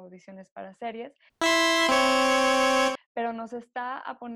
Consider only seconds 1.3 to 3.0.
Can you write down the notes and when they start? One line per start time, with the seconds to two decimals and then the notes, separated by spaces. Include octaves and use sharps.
1.41 E4 E5 C6
1.89 C4 C#5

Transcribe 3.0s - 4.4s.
pero nos está